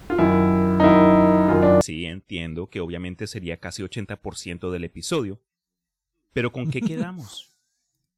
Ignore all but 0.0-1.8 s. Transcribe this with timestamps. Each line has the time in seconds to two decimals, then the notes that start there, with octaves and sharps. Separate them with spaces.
0.10 F4
0.18 F#2 D#3 E4
0.80 D#4
0.83 F#2 D#3 E4
1.48 F#2 D#3 F4
1.62 D4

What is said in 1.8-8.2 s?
sí, entiendo que obviamente sería casi 80% del episodio. Pero ¿con qué quedamos?